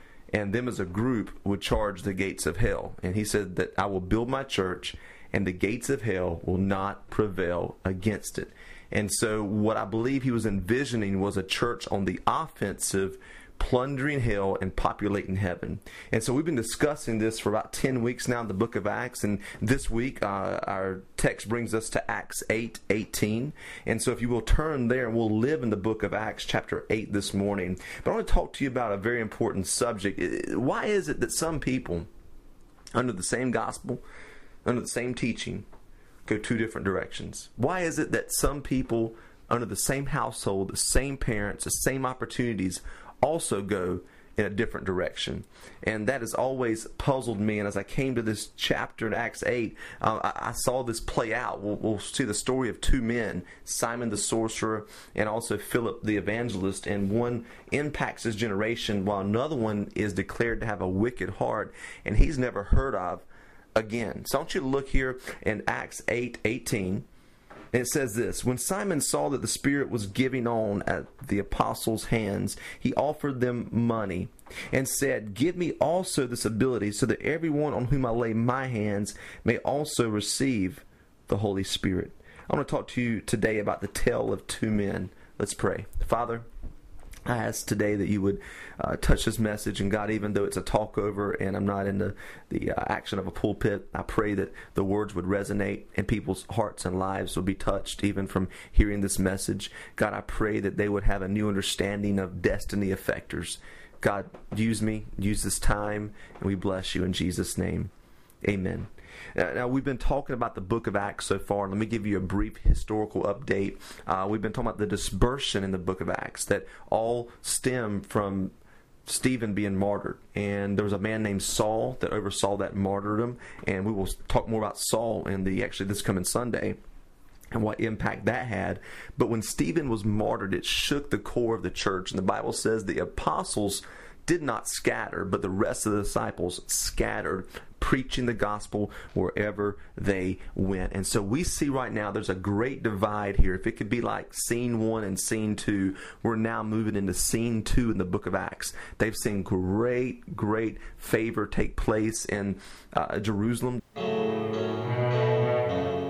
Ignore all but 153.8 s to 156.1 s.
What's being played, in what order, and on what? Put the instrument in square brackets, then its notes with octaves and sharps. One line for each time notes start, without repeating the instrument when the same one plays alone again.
[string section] A2 [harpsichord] C#3 F#3 A3
[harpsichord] F#2 F#3 C#4
[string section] B2
[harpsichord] A2 A3 F#4 B4
[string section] B2
[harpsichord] C#2 C#3 A3 [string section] F#2